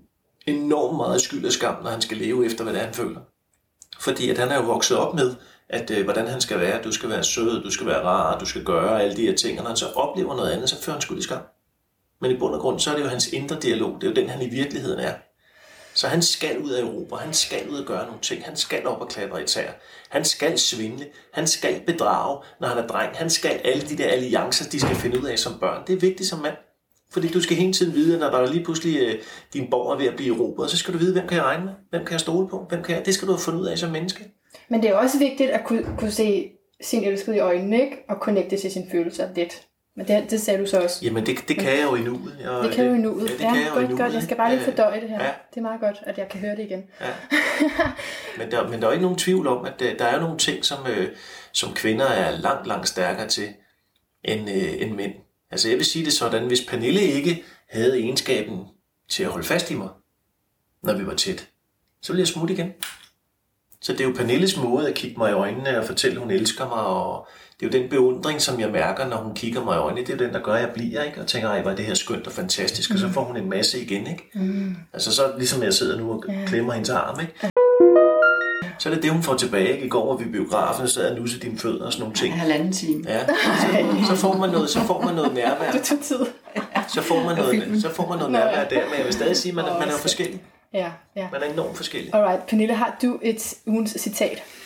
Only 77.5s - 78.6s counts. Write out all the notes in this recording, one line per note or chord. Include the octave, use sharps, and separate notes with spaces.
B4
F4
D#5
F6
A#6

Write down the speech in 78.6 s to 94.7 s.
Så er det det, hun får tilbage, ikke? I går var vi i biografen, og sad og nussede dine fødder og sådan nogle ting. En halvanden time. Ja, så, så, får man noget, så får man noget nærvær. Det tog tid. Så får man noget, så får man noget ja. nærvær der, men jeg vil stadig sige, at man, er- man er forskellig. Ja, ja. Man er enormt forskellig. Alright, Pernille, har du et ugens citat?